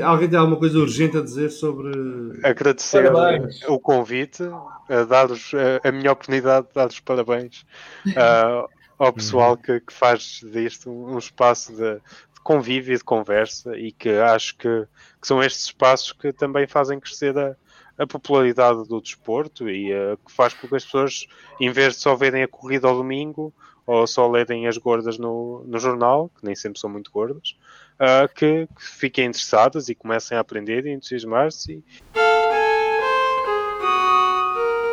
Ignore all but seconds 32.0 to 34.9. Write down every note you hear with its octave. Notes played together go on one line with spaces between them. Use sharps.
A4 F5
A4 G#5
C5
G#4
F#4 D#6
A#4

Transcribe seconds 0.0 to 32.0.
Alguém tem alguma coisa urgente a dizer sobre. Agradecer Parabéns. o convite, a, dar-vos, a, a minha oportunidade de dar-vos parabéns ah, ao pessoal que, que faz disto um, um espaço de, de convívio e de conversa e que acho que, que são estes espaços que também fazem crescer a, a popularidade do desporto e ah, que faz com que as pessoas, em vez de só verem a corrida ao domingo ou só lerem as gordas no, no jornal, que nem sempre são muito gordas, ah, que, que fiquem interessadas e comecem a aprender e entusiasmar-se e,